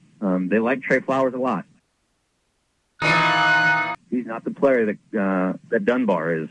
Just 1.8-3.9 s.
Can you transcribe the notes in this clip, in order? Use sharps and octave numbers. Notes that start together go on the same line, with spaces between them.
A#2 D#3 E3 D#4 F#6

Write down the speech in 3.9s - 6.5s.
He's not the player that, uh, that Dunbar is.